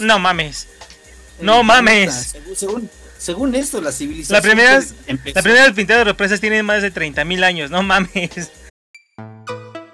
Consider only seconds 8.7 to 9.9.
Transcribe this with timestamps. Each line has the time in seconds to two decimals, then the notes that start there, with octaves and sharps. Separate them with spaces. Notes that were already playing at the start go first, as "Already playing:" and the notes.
8.95 D7
9.18 A2
9.47 A2 B4 D6 D#6 F#6
9.75 E4